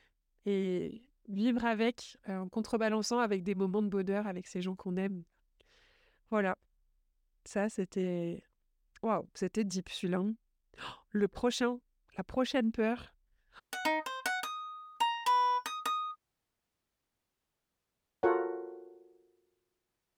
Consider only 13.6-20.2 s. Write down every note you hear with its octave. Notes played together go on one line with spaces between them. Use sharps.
F#5
D#4
C5
F#5
D#6
A#5
B4
D#6
D#6
F4 F#4 A4 A#4 C#5 F#5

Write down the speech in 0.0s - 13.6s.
et vivre avec, euh, en contrebalançant avec des moments de bonheur avec ces gens qu'on aime. Voilà. Ça, c'était. Waouh, c'était deep celui-là. Le prochain, la prochaine peur,